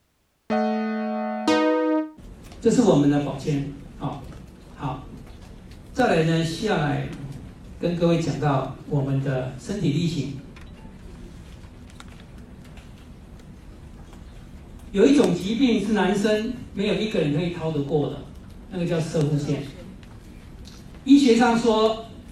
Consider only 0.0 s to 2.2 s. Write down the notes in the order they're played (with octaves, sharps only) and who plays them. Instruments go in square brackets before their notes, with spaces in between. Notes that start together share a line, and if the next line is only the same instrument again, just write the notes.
[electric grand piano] A3 D#5 F#5
[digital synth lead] D#4 [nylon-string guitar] F#4 B4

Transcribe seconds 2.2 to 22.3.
这是我们的保鲜，好，好，再来呢，下来。跟各位讲到我们的身体力行，有一种疾病是男生没有一个人可以逃得过的，那个叫射物线。医学上说，